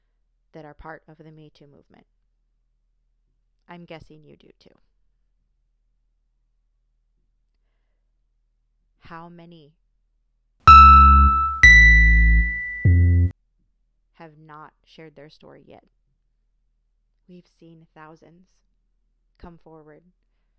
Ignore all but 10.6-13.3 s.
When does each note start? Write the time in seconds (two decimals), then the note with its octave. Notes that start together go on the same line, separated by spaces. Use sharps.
10.67 C#2 E6
11.63 A1 B6
12.85 F2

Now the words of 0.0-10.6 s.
that are part of the Me Too movement. I'm guessing you do too. How many